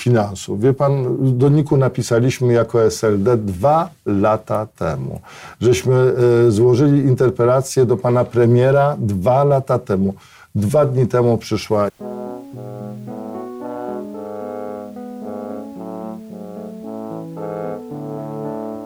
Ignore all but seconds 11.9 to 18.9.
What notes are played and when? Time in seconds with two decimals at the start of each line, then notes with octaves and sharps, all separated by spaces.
12.01 B2 G#3
12.27 C#4
12.53 G#2 B2
12.81 G#3
13.07 A2 B3
13.35 F#4
13.61 B2 D4
13.88 G#3
14.14 G#2 A4
14.41 B3
14.68 G#3
14.96 B3
15.22 G#2 A3
15.49 C#4
15.76 A2 F#3
16.03 A3
16.30 G#2 F#3
16.56 A3
16.83 A2 C#4
17.11 E3
17.37 G#2 A4
17.64 B3
17.91 A2 D3
18.18 A3
18.45 D4